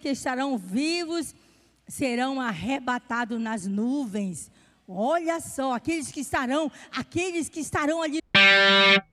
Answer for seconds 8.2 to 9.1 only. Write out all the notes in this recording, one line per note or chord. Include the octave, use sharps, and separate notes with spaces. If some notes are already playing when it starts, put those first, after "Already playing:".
G3